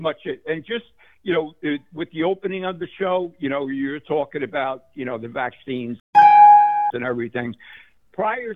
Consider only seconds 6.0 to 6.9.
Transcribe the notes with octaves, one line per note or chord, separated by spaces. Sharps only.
G5 G#5 G6